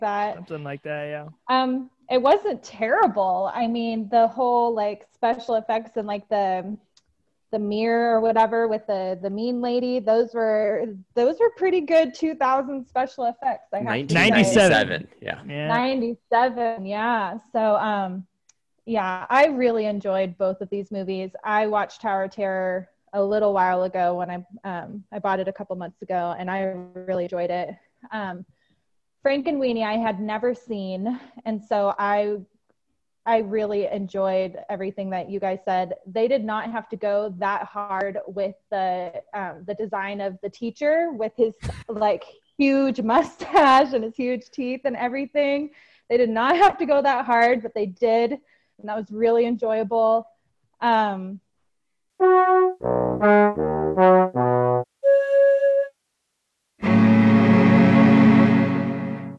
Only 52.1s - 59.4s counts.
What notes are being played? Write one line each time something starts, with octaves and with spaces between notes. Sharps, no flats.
F#4
B1
G#3
D#2
F#3
B2
C#5
A2 C#3 F#3 A3 A#3